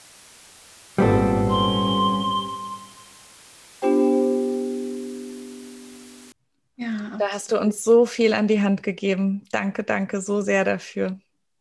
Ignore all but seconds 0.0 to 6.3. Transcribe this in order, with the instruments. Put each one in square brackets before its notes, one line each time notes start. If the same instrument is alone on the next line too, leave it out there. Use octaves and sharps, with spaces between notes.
[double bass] G#1 [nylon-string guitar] A#2 A4 [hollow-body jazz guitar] G3 B3 C4
[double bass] C#4 [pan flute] C6
[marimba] B3 D4 F4 G4 C5 G5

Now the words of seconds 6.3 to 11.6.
Ja. Da hast du uns so viel an die Hand gegeben. Danke, danke so sehr dafür.